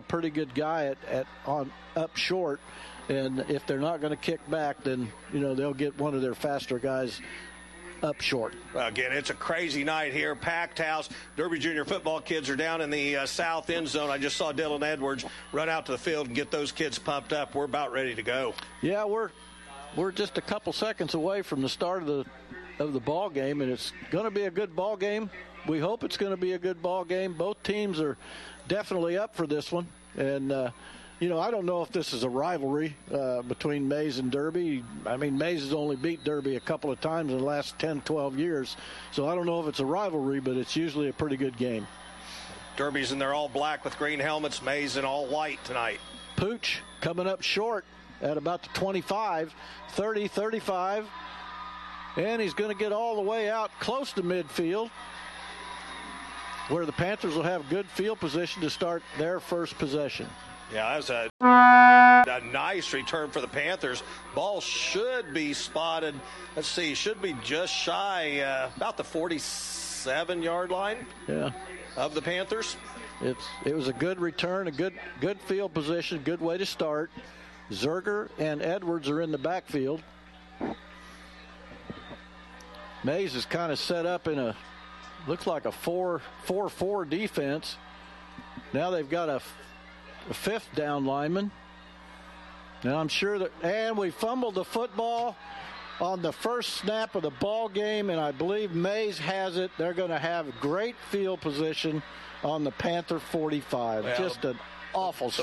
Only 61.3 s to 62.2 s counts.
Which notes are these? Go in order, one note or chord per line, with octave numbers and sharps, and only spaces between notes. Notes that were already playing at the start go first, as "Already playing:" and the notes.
B3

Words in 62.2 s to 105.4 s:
a, nice return for the Panthers. Ball should be spotted. Let's see, should be just shy uh, about the 47 yard line. Yeah. Of the Panthers. It's it was a good return, a good good field position, good way to start. Zerger and Edwards are in the backfield. Maize is kind of set up in a looks like a 4 4 4 defense. Now they've got a fifth down lineman. And I'm sure that, and we fumbled the football on the first snap of the ball game, and I believe Maize has it. They're going to have great field position on the Panther 45. Well, Just an awful the